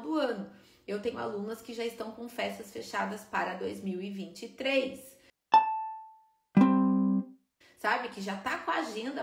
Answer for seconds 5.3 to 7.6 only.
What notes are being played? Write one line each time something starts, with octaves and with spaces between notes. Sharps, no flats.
A5
G3 C4